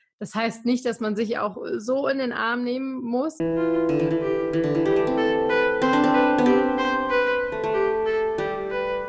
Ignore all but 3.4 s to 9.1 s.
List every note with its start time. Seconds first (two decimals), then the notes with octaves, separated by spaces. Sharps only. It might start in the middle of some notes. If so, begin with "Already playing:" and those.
Already playing: E3
3.57 F4
3.89 D3
3.99 E3
4.11 E3
4.22 G4
4.53 E3
4.64 D3
4.75 E3
4.85 G3 G4
4.96 A3
5.07 C4
5.18 A4
5.49 B4
5.82 C4 C5
5.93 D4
6.04 C4
6.14 B4
6.38 B3
6.46 C4 G4
6.78 C5
7.10 B4
7.52 A3
7.64 A3
7.74 G4
8.06 A4
8.38 G3 G4
8.71 B4